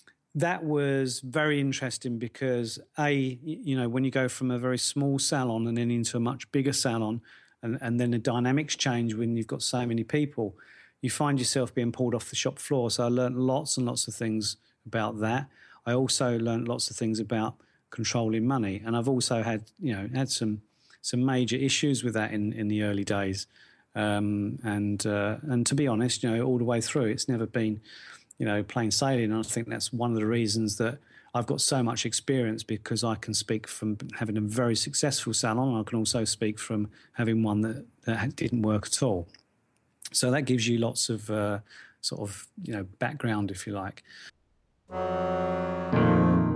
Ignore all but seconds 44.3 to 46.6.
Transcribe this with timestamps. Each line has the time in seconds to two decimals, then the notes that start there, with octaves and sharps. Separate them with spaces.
44.91 F2 F#3
45.93 F2 A#2 D#3 A3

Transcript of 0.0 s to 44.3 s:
that was very interesting because a you know when you go from a very small salon and then into a much bigger salon and, and then the dynamics change when you've got so many people. You find yourself being pulled off the shop floor. So I learned lots and lots of things about that. I also learned lots of things about controlling money, and I've also had you know had some some major issues with that in, in the early days. Um, and uh, and to be honest, you know, all the way through, it's never been you know, plain sailing. And I think that's one of the reasons that I've got so much experience because I can speak from having a very successful salon. I can also speak from having one that, that didn't work at all. So that gives you lots of uh, sort of you know background, if you like.